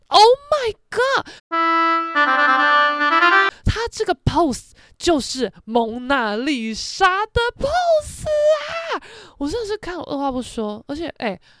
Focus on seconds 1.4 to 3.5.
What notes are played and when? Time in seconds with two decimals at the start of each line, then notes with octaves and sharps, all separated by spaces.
1.52 E4
2.16 D4
2.27 C4
2.37 D4
2.47 C4
2.58 D4
3.00 D4
3.11 E4
3.21 F4
3.31 G4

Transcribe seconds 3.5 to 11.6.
他这个 pose 就是蒙娜丽莎的 pose 啊！我真的是看我二话不说，而且哎，